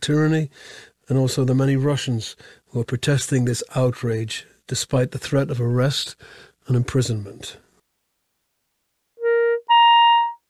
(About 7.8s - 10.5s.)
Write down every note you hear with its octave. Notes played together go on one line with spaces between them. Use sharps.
A#4
A#5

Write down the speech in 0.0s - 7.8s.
tyranny, and also the many Russians who are protesting this outrage despite the threat of arrest and imprisonment.